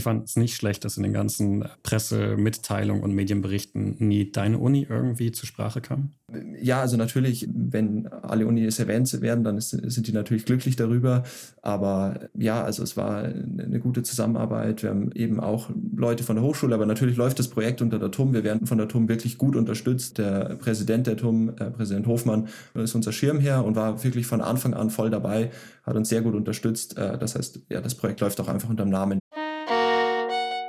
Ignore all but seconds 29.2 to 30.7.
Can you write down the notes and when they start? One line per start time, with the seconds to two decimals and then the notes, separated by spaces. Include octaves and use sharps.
29.34 D#4
29.67 A#3 F#4
30.30 F#5